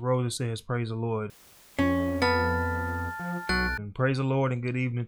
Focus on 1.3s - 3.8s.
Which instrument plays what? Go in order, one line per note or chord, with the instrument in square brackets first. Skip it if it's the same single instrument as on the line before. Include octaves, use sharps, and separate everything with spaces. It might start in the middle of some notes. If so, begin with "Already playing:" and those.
[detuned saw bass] F2 [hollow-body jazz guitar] C#4
[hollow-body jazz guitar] B3 [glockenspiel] A5 F6 A6
[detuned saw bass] F3
[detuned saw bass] B1 [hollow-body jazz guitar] F#3 [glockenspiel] F#6 A6 D7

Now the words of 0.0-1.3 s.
Rosa says, Praise the Lord.